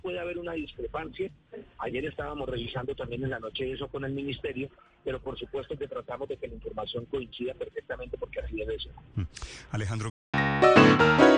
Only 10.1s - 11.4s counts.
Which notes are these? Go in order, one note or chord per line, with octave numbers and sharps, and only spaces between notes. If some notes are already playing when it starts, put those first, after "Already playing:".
C#2 A#6
F#4 D5 D#5 E6
F#2 A2 D3 B3 C#6 E7
D#2 A#4 F6
C#4 D#4 E4 F#4 B4 C#5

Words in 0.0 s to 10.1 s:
puede haber una discrepancia. Ayer estábamos revisando también en la noche eso con el ministerio, pero por supuesto que tratamos de que la información coincida perfectamente porque así debe ser. Mm. Alejandro